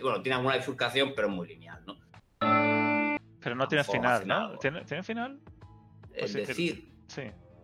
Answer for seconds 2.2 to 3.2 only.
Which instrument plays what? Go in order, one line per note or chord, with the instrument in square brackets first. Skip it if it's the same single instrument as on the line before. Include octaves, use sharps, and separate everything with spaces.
[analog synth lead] A2 [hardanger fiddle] D4 [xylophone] D5 E6